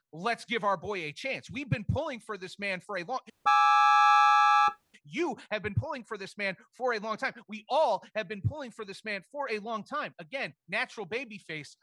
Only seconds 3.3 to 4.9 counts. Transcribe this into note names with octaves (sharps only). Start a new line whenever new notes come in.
G#5 D6 E6